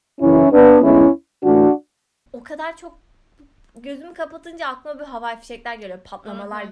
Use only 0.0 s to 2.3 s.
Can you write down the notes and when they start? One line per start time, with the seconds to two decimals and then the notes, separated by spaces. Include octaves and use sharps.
0.21 F#2 C#3 E3 C#4 E4
0.52 B3 D4
0.82 D2 D3 G#3 B3 C#4 E4
1.43 A2 E3 A3 D4 F#4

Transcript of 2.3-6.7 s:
O kadar çok gözümü kapatınca aklıma bir havai fişekler geliyor, patlamalar Evet.